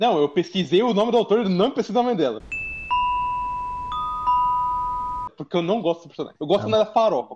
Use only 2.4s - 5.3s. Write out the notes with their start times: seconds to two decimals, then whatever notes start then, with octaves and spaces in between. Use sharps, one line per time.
2.52 E7
2.91 B5
3.92 D#6
4.27 B5